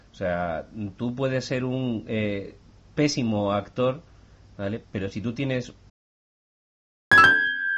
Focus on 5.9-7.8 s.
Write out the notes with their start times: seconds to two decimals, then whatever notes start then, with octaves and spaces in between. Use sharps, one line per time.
7.12 G#6
7.18 E6
7.24 G6